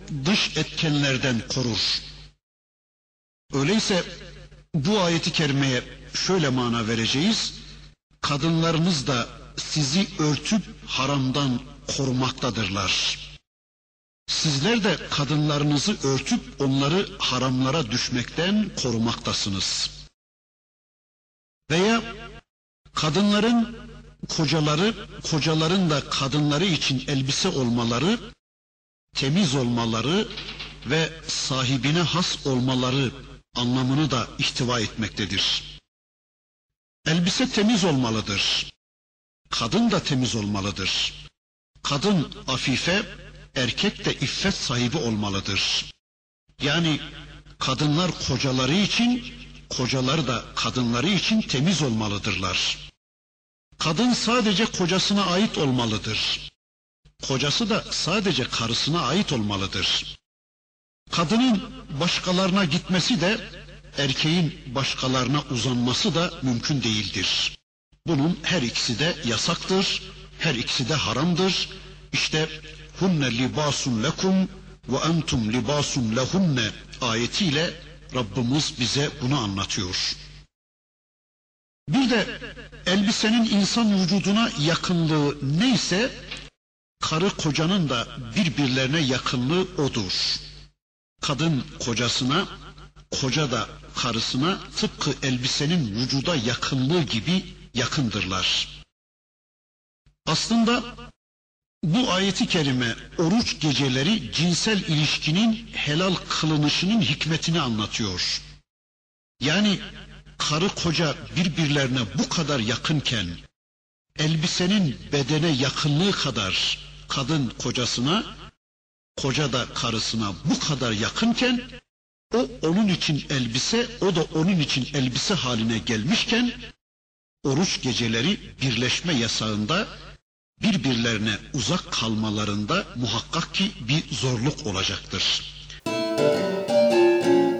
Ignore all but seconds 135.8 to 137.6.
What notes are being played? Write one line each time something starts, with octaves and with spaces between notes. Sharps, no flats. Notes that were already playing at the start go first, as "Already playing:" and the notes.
A3 E4
D3 G3 B3 A4
G2 F#3 G3
A#3 D5 G5
E2 F4 C#5 G5 A5
A#2 F3 C#4